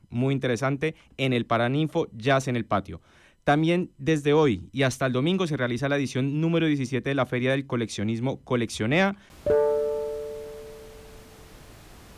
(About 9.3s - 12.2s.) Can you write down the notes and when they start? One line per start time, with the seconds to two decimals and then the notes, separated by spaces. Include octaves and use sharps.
9.46 A4 D5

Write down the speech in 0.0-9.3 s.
Muy interesante en el Paraninfo Jazz en el Patio. También desde hoy y hasta el domingo se realiza la edición número 17 de la Feria del Coleccionismo Coleccionea,